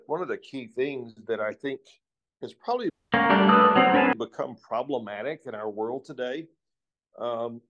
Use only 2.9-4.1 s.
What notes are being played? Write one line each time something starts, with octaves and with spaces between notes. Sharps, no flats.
A#3 C#4
G3 A3 D4 G4
B4 A5 D#6 E6 F#6
F#3 C4
D4 A#4 B4 G#5 A5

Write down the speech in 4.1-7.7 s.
become problematic in our world today um,